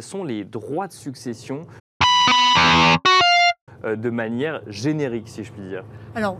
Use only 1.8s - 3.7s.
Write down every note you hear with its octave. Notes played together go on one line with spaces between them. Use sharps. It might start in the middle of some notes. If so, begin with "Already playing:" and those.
F2 B5
B3 B5
E2
F#4
F5